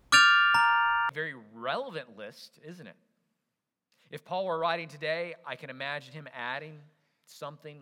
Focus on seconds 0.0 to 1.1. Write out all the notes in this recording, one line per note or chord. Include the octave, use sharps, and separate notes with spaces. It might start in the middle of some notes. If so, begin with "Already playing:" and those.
D6 F6 G6 A6 D7 F7
A#5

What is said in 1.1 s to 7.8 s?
very relevant list, isn't it? If Paul were writing today, I can imagine him adding something